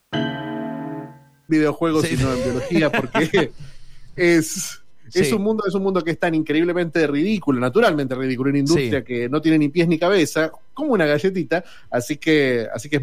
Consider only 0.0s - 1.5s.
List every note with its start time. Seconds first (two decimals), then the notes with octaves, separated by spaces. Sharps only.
0.13 D#2 C#3 E4 G6 B6 F#7